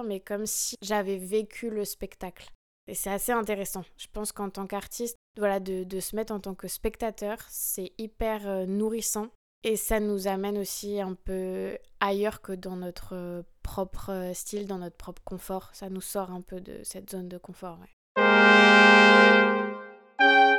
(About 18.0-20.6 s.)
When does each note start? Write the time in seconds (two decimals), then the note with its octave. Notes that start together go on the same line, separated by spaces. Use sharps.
18.18 G#3 A#3 G4 A#4 C5
20.20 C#4 G#4 G5